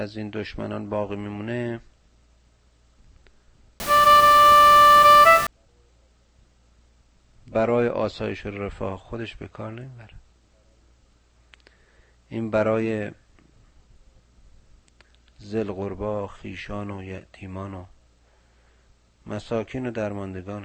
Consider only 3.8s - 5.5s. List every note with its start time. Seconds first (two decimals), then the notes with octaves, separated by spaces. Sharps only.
3.89 D5
4.06 D5
4.22 D5
5.04 D5
5.25 E5